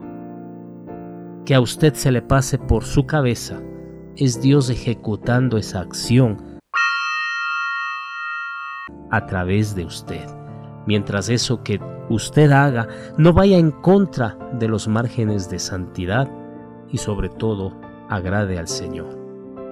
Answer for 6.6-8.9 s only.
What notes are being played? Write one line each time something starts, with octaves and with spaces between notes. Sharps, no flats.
C#6 D#6 F6 A#6 E7